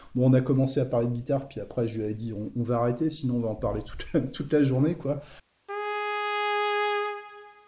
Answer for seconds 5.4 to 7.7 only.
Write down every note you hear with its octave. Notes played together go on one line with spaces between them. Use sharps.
G#4